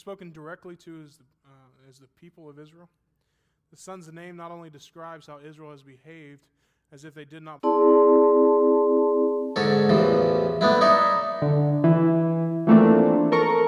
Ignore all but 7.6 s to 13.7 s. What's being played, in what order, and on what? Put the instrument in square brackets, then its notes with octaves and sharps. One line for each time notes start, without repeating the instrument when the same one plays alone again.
[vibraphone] C4 E4 G#4 D5 A5 C6
[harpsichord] G#2 D3 A4 C#5
A1 E2 E3 F3
A3 B3 D4 E4
D#4 C#5 D5 E5
[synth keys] D3
E3
E3 F3 A3 A#3 C4 D4
A4 A#4 C#6